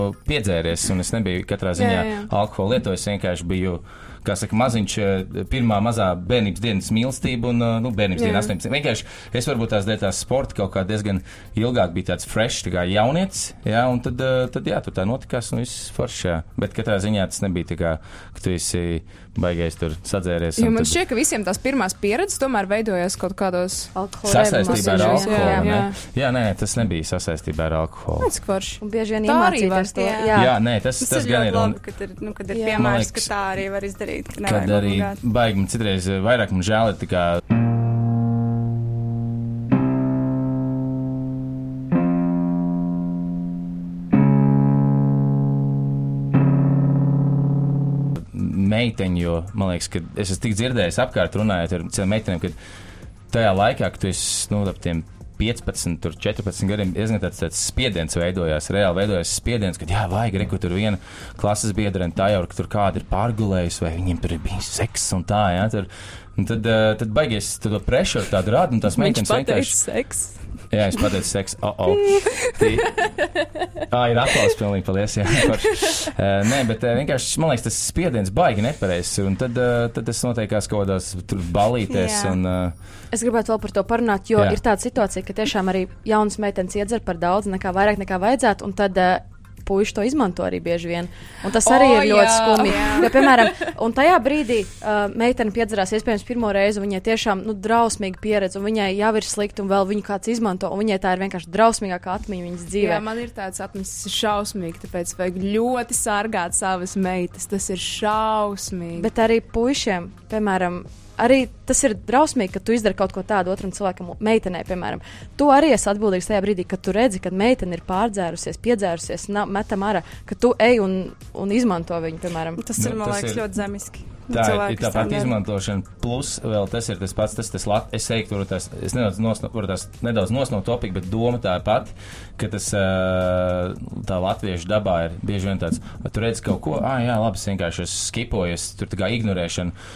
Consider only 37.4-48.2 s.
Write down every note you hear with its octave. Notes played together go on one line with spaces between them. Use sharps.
A#2 G3 A#3
C3 G3 C4
F3 C4
C#3 G#3 C#4
C#3 F3 C4